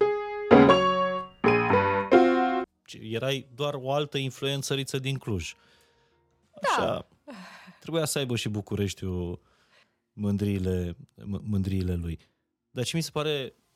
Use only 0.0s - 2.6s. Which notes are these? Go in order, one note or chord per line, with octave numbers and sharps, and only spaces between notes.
G#4
D#2 C#3 G#3 B3 C#4
F#3 C#5 C#6 F7
A#1 G#4 D#7
G2 B4
C4 F4 F#4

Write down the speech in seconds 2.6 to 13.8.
ce, erai doar o altă influențăriță din Cluj. Așa, da. trebuia să aibă și Bucureștiul mândriile, m- mândriile lui. Dar ce mi se pare